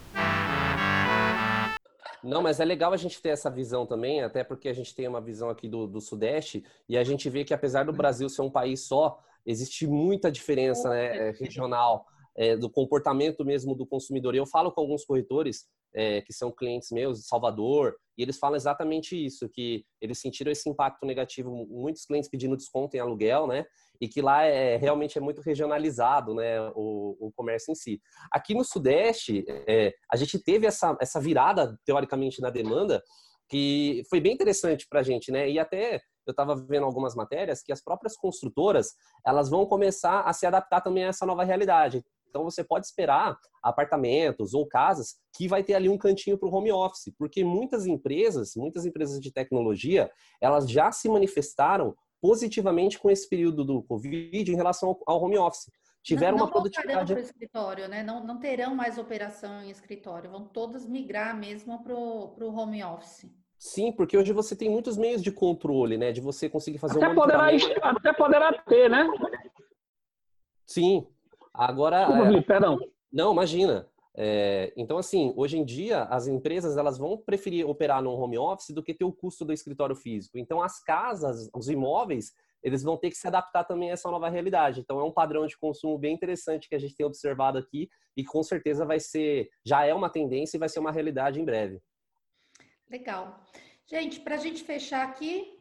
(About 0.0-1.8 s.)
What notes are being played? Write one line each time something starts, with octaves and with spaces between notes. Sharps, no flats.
G2 E3 A3 G4
E2 C#3 G3 A4
G2 D3 G3 C#5
A2 F#3 A3 B4
A2 G3 A4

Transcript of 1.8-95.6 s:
Não, mas é legal a gente ter essa visão também, até porque a gente tem uma visão aqui do, do Sudeste e a gente vê que apesar do Brasil ser um país só, existe muita diferença né, regional é, do comportamento mesmo do consumidor. Eu falo com alguns corretores é, que são clientes meus de Salvador, e eles falam exatamente isso, que eles sentiram esse impacto negativo, muitos clientes pedindo desconto em aluguel, né? E que lá é realmente é muito regionalizado, né? O, o comércio em si. Aqui no Sudeste, é, a gente teve essa, essa virada, teoricamente, na demanda, que foi bem interessante para a gente, né? E até eu estava vendo algumas matérias que as próprias construtoras elas vão começar a se adaptar também a essa nova realidade. Então você pode esperar apartamentos ou casas que vai ter ali um cantinho para o home office, porque muitas empresas, muitas empresas de tecnologia, elas já se manifestaram positivamente com esse período do Covid em relação ao home office. Tiveram não, não uma produtividade. Para escritório, né? Não, não terão mais operação em escritório, vão todas migrar mesmo para o home office. Sim, porque hoje você tem muitos meios de controle, né? De você conseguir fazer até um poderá, Até poderá ter, né? Sim, Agora. Desculpa, é... perdão. Não, imagina. É, então, assim, hoje em dia, as empresas elas vão preferir operar no home office do que ter o custo do escritório físico. Então, as casas, os imóveis, eles vão ter que se adaptar também a essa nova realidade. Então, é um padrão de consumo bem interessante que a gente tem observado aqui e com certeza vai ser, já é uma tendência e vai ser uma realidade em breve. Legal. Gente, para a gente fechar aqui,